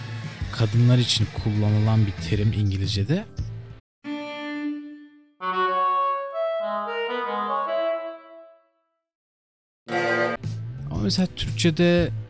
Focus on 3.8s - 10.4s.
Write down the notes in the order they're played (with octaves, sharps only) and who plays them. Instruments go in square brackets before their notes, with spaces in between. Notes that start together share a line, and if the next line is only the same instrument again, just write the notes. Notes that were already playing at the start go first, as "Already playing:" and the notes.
[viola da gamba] D4
[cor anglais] F#3
F#4
C#5
E5
G#3
A#4
B3
G#3
C#5
E4
[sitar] E2 F3 [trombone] A#2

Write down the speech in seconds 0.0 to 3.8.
kadınlar için kullanılan bir terim İngilizce'de.